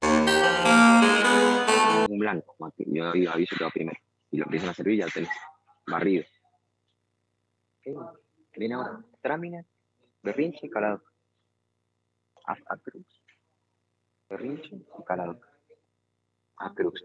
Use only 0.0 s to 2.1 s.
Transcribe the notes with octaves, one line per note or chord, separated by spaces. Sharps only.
D#2
G4
F3
A#3
G#3
B3
A3
E3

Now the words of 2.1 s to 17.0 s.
un blanco. Mati. Yo aviso que va primero. Y lo empiezan a servir ya lo tenés. Barrido. ¿Qué? ¿Qué viene ahora? Trámina, berrinche y calado. Acrux. Berrinche y calado. Acrux,